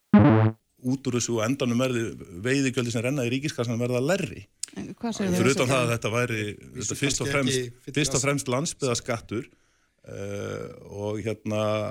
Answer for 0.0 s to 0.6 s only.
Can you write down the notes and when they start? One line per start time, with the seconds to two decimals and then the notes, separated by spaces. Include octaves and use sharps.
0.14 G#3
0.19 G#2
0.24 D3
0.29 A2